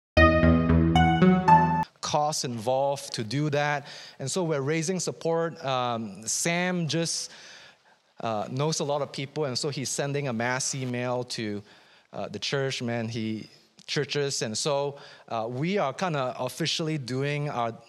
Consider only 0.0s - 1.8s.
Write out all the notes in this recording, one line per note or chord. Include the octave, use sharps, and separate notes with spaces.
E2 D#5
E2
E2
E2 F#5
F#3
E2 A5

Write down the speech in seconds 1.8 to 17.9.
costs involved to do that. And so we're raising support. Um, Sam just uh, knows a lot of people, and so he's sending a mass email to uh, the church. Man, he churches. And so uh, we are kind of officially doing our